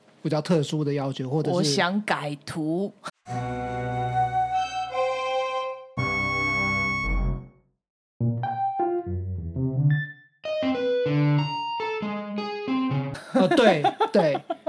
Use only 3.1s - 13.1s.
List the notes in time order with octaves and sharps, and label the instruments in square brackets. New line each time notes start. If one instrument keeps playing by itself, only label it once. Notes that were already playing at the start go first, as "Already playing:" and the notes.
[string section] C2 B2 [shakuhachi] F#5
[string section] E6 G6
C5 G5
[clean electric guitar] C2 [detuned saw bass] G2 [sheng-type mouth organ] C#6
[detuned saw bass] F#1
[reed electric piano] A#2
G5
F4
F#2
E2
C3
D3
A6
[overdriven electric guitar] D#5
C4
B4
D3
A#5
A4
G#3
G#4
C4
C#3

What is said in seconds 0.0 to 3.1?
比较特殊的要求，或者是我想改图，